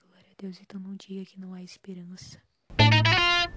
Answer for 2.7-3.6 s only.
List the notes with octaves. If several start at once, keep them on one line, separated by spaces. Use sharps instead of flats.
A2 D4
D#4
E4
F#4
F4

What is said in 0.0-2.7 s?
glória a Deus. Então não diga que não há esperança,